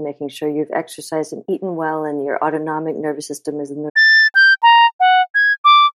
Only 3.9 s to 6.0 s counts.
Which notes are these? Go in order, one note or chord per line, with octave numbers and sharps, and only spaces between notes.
A6
G6
A#5
F#5
G#6
D6